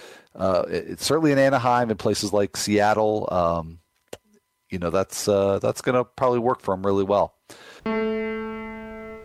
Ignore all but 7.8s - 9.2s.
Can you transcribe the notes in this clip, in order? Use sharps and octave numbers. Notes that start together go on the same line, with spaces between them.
A3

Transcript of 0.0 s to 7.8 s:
uh, it's certainly in Anaheim and places like Seattle. Um, you know, that's uh, that's going to probably work for him really well.